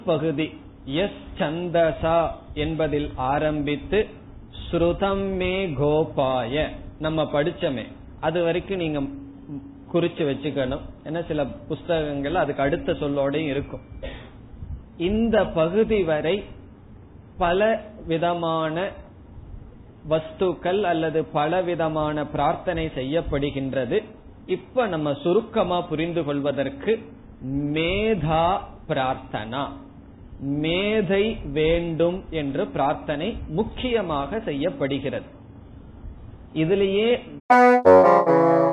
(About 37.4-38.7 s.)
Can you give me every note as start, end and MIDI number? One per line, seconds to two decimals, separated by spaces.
37.50 37.74 59
37.85 37.99 42
38.03 38.18 49
38.03 38.18 53
38.03 38.18 55
38.27 38.69 49
38.27 38.69 52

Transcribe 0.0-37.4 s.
பகுதி எஸ் சந்தசா என்பதில் ஆரம்பித்து ஸ்ருதம் மே கோபாய. நம்ம படிச்சமே அது வரைக்கும் நீங்க குறிச்சு வச்சுக்கணும். ஏன்னா சில புஸ்தகங்கள் அதுக்கு அடுத்த சொல்லோடையும் இருக்கும். இந்த பகுதி வரை பல விதமான வஸ்துக்கள் அல்லது பலவிதமான பிரார்த்தனை செய்யப்படுகின்றது. இப்ப நம்ம சுருக்கமா புரிந்து கொள்வதற்கு மேதா பிரார்த்தனா. மேதை வேண்டும் என்று பிரார்த்தனை முக்கியமாக செய்யப்படுகிறது. இதுலேயே